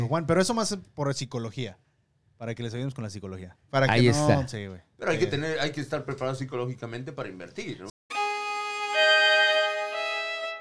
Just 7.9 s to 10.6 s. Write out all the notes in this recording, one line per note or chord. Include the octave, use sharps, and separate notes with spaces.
G#4 D#6
D#5 G6
E5